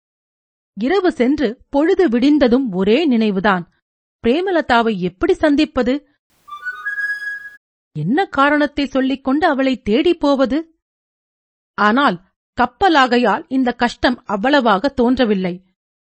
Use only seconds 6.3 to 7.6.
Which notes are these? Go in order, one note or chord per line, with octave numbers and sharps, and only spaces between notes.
D6
F#6
D#6
G#6
G#6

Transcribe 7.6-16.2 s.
என்ன காரணத்தை சொல்லிக் கொண்டு அவளை தேடிப் போவது? ஆனால் கப்பலாகையால் இந்த கஷ்டம் அவ்வளவாக தோன்றவில்லை.